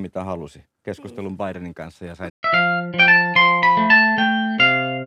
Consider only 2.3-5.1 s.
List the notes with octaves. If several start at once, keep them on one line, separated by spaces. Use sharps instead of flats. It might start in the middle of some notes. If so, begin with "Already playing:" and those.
E5
F3 F5
F3
G5
A5
F3 C6
B5
A3
A5
A3 G5
C3 F5